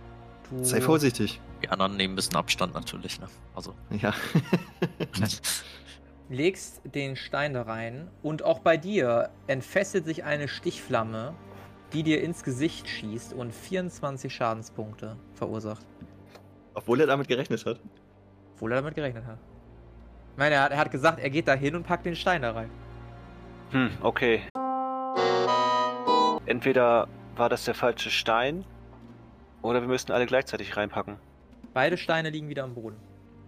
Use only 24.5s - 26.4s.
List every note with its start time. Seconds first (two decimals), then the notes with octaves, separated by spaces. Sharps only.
24.55 C4
25.16 B2 F#3 A#3
25.47 D#5 B5
26.07 D#3 A3 G4 B4 B5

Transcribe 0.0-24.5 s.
Du Sei vorsichtig. Die anderen nehmen ein bisschen Abstand natürlich, ne? Also. Ja. legst den Stein da rein und auch bei dir entfesselt sich eine Stichflamme, die dir ins Gesicht schießt und 24 Schadenspunkte verursacht. Obwohl er damit gerechnet hat. Obwohl er damit gerechnet hat. Ich meine, er hat, er hat gesagt, er geht da hin und packt den Stein da rein. Hm, okay.